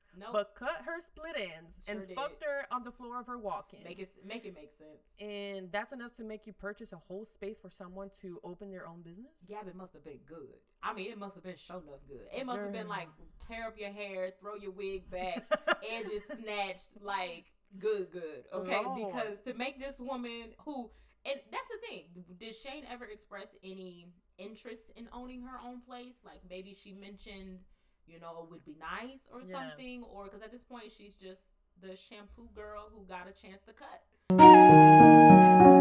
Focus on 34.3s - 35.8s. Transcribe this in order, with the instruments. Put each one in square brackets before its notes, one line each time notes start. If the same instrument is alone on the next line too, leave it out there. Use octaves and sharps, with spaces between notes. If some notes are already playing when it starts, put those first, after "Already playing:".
Already playing: [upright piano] F#3
[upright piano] D#4 F#4 [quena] A#5
[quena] G#5
[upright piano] D#3
A#3 D#4
F#3
C#4 F#4